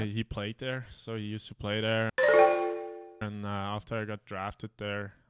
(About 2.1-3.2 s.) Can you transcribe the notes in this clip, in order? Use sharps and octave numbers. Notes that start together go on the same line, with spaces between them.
C5
D5
A4
F4
G5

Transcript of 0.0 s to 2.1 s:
he played there, so he used to play there.